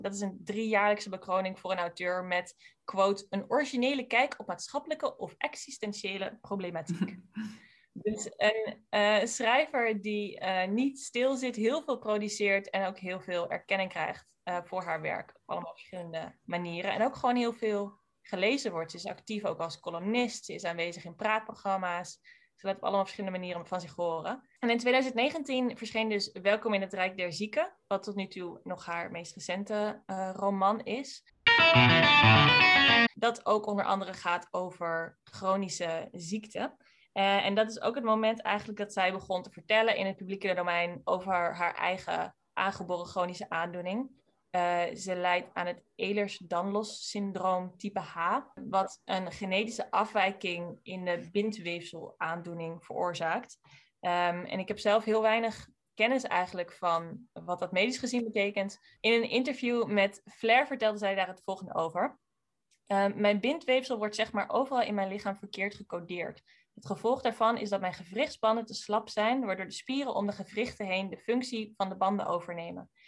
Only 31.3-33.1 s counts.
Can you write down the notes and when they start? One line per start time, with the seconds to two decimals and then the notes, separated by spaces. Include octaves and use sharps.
31.48 A#4
31.60 E4
31.75 B2
31.89 E3
32.04 D4
32.23 A2
32.36 D3
32.48 B4
32.61 F#4
32.76 C#4
32.88 A#3